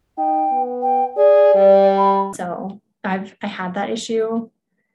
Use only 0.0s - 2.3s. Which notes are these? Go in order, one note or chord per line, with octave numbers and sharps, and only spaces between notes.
D#4 G5
B3
G5
G#4 D5
G3
B5